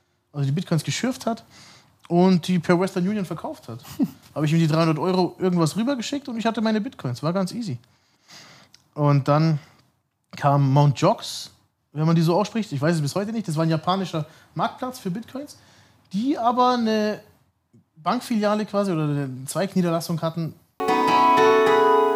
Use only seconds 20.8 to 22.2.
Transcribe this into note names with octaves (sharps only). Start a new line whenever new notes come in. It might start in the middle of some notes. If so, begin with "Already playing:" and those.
Already playing: C#4 F#4 A4
B3 D#4
C#4 E4
F#4 A4
G#4 B4